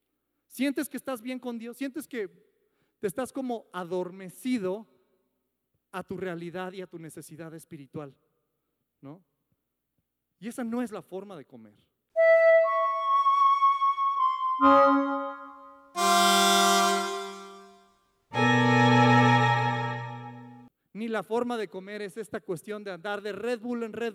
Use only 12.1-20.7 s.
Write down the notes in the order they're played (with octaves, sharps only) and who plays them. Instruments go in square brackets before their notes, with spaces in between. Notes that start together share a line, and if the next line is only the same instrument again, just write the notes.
[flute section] E5
C#6
C6
C#4 C6 D#6 F6
[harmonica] G3 F4 G4
[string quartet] B2 A4 A#4 D5 G#5 A#6